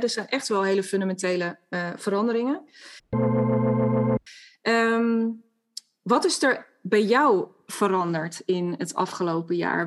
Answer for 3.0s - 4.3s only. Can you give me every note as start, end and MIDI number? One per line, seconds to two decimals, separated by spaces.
3.13 4.17 47
3.13 4.17 57
3.13 4.17 72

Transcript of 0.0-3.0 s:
Er zijn echt wel hele fundamentele uh, veranderingen.